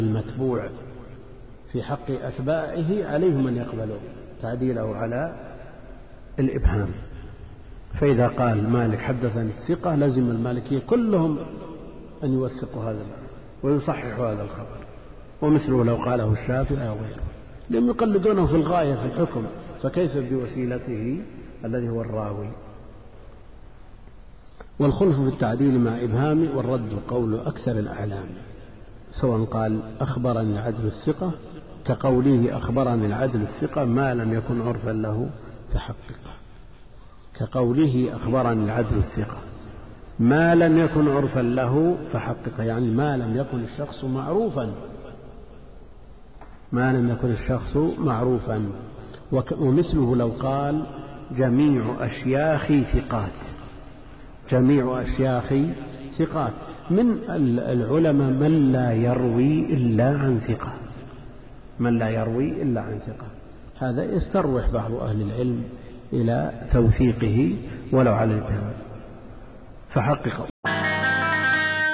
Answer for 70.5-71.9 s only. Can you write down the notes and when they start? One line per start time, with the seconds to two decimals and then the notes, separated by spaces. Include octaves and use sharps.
70.64 G2 D#3 F#3 A3 E4
70.84 D#4
71.03 C4
71.22 E4
71.32 D#4
71.43 C4
71.53 D#4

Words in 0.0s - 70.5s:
المتبوع في حق أتباعه عليهم أن يقبلوا تعديله على الإبهام. فإذا قال مالك حدثني الثقة لزم المالكية كلهم أن يوثقوا هذا ويصححوا هذا الخبر. ومثله لو قاله الشافعي أو غيره. لم يقلدونه في الغاية في الحكم. فكيف بوسيلته الذي هو الراوي؟ والخلف في التعديل مع إبهام والرد قول أكثر الأعلام سواء قال أخبرني العدل الثقة كقوله أخبرني العدل الثقة ما لم يكن عرفا له فحققه. كقوله أخبرني العدل الثقة ما لم يكن عرفا له فحققه يعني ما لم يكن الشخص معروفا. ما لم يكن الشخص معروفا. ومثله لو قال جميع أشياخي ثقات. جميع أشياخي ثقات. من العلماء من لا يروي إلا عن ثقة. من لا يروي إلا عن ثقة. هذا يستروح بعض أهل العلم إلى توثيقه ولو على الابهام فحقق